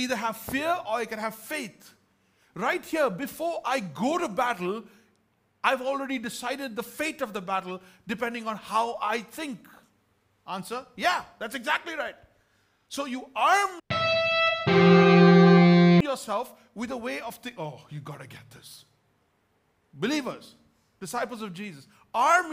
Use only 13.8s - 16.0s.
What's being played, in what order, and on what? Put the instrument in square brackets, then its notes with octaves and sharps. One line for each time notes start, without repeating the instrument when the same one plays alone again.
[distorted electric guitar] E5
[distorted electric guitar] F3 [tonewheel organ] G4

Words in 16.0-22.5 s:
yourself with a way of thinking. Oh, you got to get this. Believers, disciples of Jesus, arm